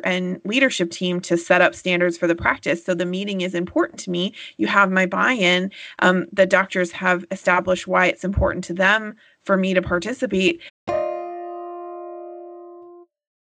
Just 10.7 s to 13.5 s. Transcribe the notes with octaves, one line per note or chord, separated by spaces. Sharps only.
F4 D5 D#5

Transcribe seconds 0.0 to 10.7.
and leadership team to set up standards for the practice. So the meeting is important to me. You have my buy in. Um, the doctors have established why it's important to them for me to participate.